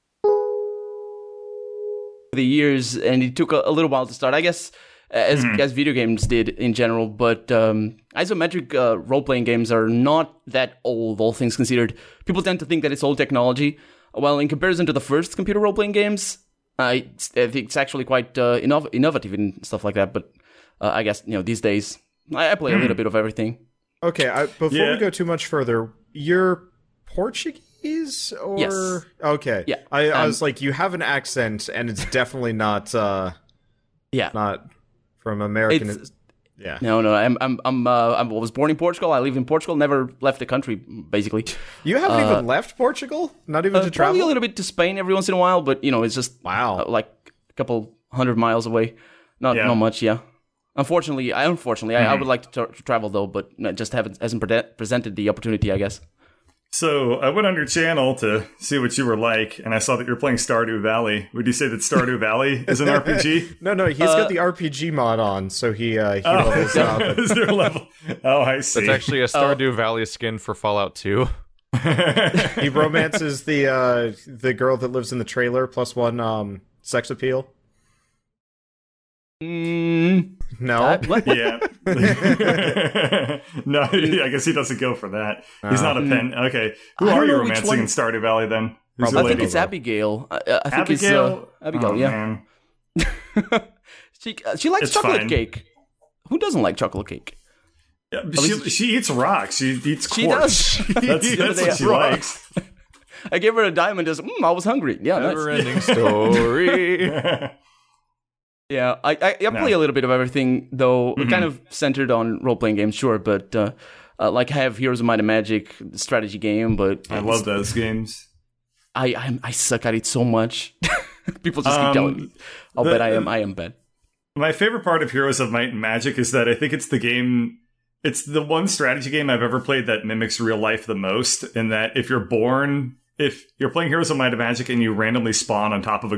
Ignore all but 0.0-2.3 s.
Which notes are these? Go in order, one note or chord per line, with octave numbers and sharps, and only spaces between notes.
G#4 B4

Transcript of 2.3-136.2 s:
the years, and it took a, a little while to start. I guess as as video games did in general, but um, isometric uh, role playing games are not that old, all things considered. People tend to think that it's old technology. Well, in comparison to the first computer role playing games, I, I think it's actually quite uh, innov- innovative and stuff like that. But uh, I guess you know these days I, I play a little bit of everything. Okay, I, before Yeah. we go too much further, you're Portuguese or Yes. okay? Yeah, I, I um, was like, you have an accent, and it's definitely not uh Yeah. not from American. It's- yeah, No, no, I'm I'm I'm uh, I was born in Portugal. I live in Portugal. Never left the country, basically. you haven't uh, even left Portugal, not even Uh, to probably travel. a little bit to Spain every once in a while, but you know, it's just Wow. uh, like a couple hundred miles away. Not Yeah. not much, yeah. Unfortunately, I unfortunately I, I would like to, tra- to travel though, but just haven't hasn't pre- presented the opportunity, I guess. So I went on your channel to see what you were like, and I saw that you're playing Stardew Valley. Would you say that Stardew Valley is an RPG? No, no, he's Uh, got the RPG mod on, so he uh, he Oh, levels up. is there a level? Oh, I see. It's actually a Stardew Valley skin for Fallout 2. He romances the uh, the girl that lives in the trailer plus one um, sex appeal. Mm, No, uh, what? yeah. no, I guess he doesn't go for that. He's not a pen. Okay, who I are you romancing one- in Stardew Valley then? Who's Probably I think lady? it's Abigail. I, I think Abigail. it's uh, Abigail. Oh, yeah, man. she uh, she likes It's chocolate fine. cake. Who doesn't like chocolate cake? Yeah, but she, she eats rocks. She eats She quartz. does. That's, that's what she Ross. likes. I gave her a diamond. Just mm, I was hungry. Yeah, nice. Never ending story. Yeah, I I, I play No. a little bit of everything though, Mm-hmm. kind of centered on role playing games, sure, but uh, uh, like I have Heroes of Might and Magic strategy game, but I love those games. I I'm, I suck at it so much. People just Um, keep telling me. I'll the- bet I am. I am bad. My favorite part of Heroes of Might and Magic is that I think it's the game. It's the one strategy game I've ever played that mimics real life the most. In that, if you're born, if you're playing Heroes of Might and Magic and you randomly spawn on top of a